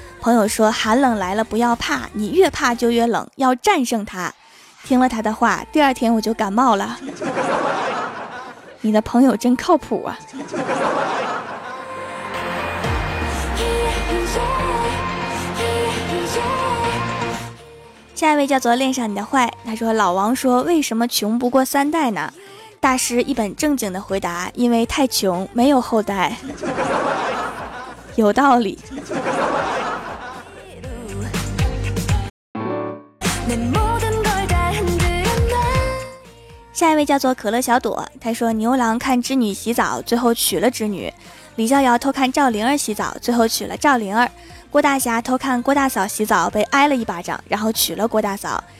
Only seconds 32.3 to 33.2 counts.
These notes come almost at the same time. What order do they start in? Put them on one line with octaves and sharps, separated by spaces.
A2 A3 F#3 D4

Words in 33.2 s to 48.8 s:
下一位叫做可乐小朵，他说牛郎看织女洗澡，最后娶了织女；李逍遥偷看赵灵儿洗澡，最后娶了赵灵儿；郭大侠偷看郭大嫂洗澡，被挨了一巴掌，然后娶了郭大嫂。